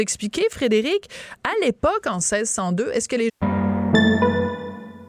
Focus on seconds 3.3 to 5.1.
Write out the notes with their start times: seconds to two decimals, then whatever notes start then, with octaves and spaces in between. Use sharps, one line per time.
3.42 F#2 G3 A#3
3.93 E3 A3 A6
4.22 B4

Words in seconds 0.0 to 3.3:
expliquer, Frédéric, à l'époque, en 1602, est-ce que les